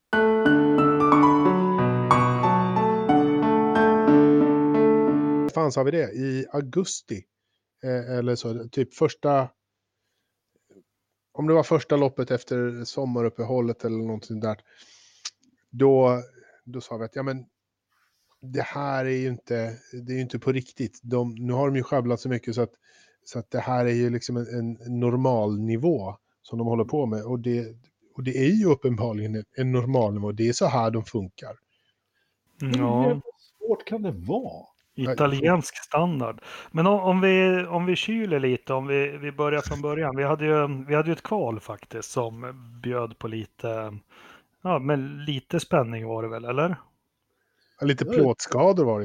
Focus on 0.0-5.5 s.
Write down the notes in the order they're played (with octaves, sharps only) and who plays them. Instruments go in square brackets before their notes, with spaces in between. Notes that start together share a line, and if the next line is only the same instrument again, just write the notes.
[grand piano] A3 F#6
D3 F#6
D3 E6
D6
D3 C#6
B5
F#3
B2
B2 C#6
F#3 A5
A3 A5
D3 F#5
A3
A3 G6
D3
D3
A3
D3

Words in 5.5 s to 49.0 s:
fan sa vi det? I augusti. Eh, eller så, typ första... Om det var första loppet efter sommaruppehållet eller någonting där. Då, då sa vi att ja men det här är ju inte, det är ju inte på riktigt. De, nu har de ju sjabblat så mycket så att, så att det här är ju liksom en, en normal nivå som de håller på med. Och det, och det är ju uppenbarligen en, en normal nivå. Det är så här de funkar. Hur ja. jävla svårt kan det vara? Italiensk standard. Men om, om, vi, om vi kyler lite, om vi, vi börjar från början. Vi hade, ju, vi hade ju ett kval faktiskt som bjöd på lite, ja men lite spänning var det väl, eller? Ja, Lite plåtskador var det